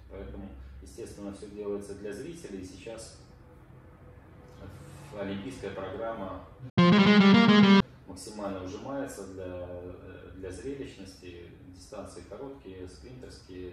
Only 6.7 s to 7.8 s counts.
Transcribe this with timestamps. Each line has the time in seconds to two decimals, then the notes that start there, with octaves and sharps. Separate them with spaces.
6.78 F3
6.92 G#3
6.99 G3
7.06 G#3
7.20 G3
7.34 A#3
7.48 G#3
7.63 G3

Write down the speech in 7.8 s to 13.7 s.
максимально ужимается для, для зрелищности. Дистанции короткие, спринтерские,